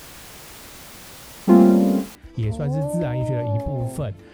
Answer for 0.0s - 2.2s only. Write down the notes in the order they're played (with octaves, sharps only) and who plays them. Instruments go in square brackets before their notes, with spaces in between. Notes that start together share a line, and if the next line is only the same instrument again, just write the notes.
[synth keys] G3 A3 A#3 C4 C#4 F4